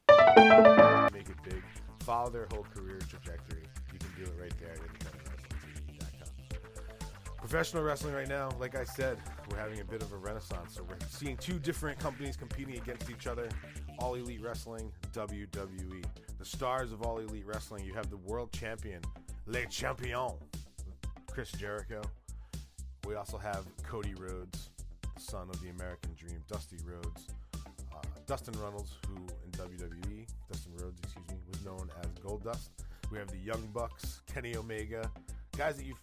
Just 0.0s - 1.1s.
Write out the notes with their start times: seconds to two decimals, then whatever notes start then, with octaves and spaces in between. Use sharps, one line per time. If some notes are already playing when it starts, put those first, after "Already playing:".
0.09 D5
0.18 E5
0.27 F#5
0.36 A3 G5
0.50 E5
0.58 A3
0.65 D5
0.77 A1 D5